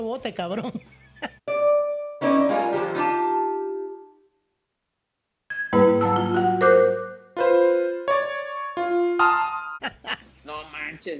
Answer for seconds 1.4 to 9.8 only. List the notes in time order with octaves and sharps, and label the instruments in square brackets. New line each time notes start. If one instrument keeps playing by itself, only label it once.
[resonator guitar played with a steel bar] D5
B3 C#4 D#4 E4 C5 D5
G3 G#3 D#4 F4 G#4 A#4
D3 D#3 F3 G4
D#4 F4 G4 A5
[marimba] G#6
G#2 G3 A#3 E4 B4
F#3 A#3 A5 E6
F4
F#4 F#5
A#4 C5 D6 F#6 G6
[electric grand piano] F4 B4 C5
C#5 D5
F4
A5 A#5 C6 D#6 F6
D#6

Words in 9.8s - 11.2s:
No manches,